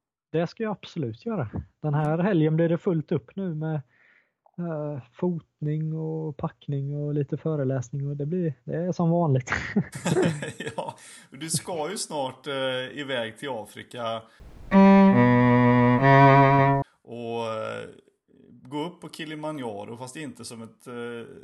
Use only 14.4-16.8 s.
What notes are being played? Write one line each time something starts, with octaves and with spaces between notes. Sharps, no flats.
G3
B2
C#3